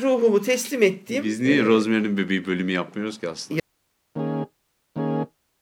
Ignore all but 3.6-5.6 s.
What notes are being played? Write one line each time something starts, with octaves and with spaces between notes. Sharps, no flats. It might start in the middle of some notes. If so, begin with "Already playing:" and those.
D#3 A#3 C#4 G#4
D#3 A#3 C#4 G#4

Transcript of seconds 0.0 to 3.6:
ruhumu teslim ettiğim Biz niye e, Rosemary'nin Bebeği bölümü yapmıyoruz ki aslında?